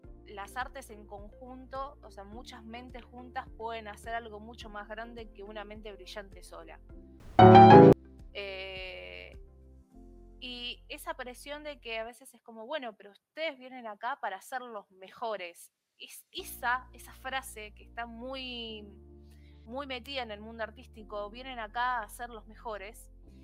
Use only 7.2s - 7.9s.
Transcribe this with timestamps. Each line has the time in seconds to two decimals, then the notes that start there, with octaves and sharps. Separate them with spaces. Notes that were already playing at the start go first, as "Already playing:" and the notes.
7.39 A2 F#5
7.42 F#3
7.55 G5
7.70 C#3 E3 G3 G#5